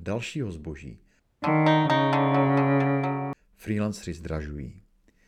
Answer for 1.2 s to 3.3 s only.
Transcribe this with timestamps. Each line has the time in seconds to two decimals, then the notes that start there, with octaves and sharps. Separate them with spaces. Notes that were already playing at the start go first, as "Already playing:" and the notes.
1.43 D3 D#3
1.66 D#4
1.89 C#3 D#4
2.13 D3
2.34 F#3
2.57 D3
2.80 D3
3.03 F#3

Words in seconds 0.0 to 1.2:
dalšího zboží,